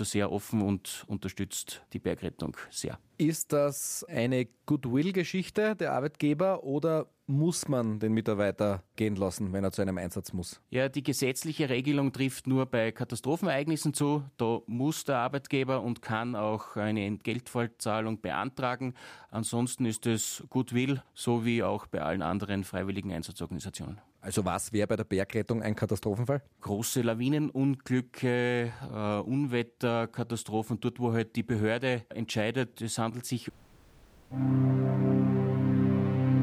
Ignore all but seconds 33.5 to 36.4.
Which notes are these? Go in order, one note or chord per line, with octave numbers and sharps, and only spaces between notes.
G2 C3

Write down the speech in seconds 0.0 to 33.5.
da sehr offen und unterstützt die Bergrettung sehr. Ist das eine Goodwill-Geschichte der Arbeitgeber oder muss man den Mitarbeiter gehen lassen, wenn er zu einem Einsatz muss? Ja, die gesetzliche Regelung trifft nur bei Katastrophenereignissen zu. Da muss der Arbeitgeber und kann auch eine Entgeltvollzahlung beantragen. Ansonsten ist es Goodwill, so wie auch bei allen anderen freiwilligen Einsatzorganisationen. Also was wäre bei der Bergrettung ein Katastrophenfall? Große Lawinenunglücke, äh, Unwetter, Katastrophen, dort wo halt die Behörde entscheidet, es handelt sich